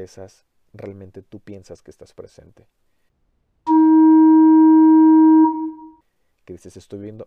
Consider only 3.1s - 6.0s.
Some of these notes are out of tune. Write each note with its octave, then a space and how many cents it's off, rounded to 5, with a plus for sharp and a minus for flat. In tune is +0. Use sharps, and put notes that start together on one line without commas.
D#4 +30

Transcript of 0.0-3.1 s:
esas realmente tú piensas que estás presente?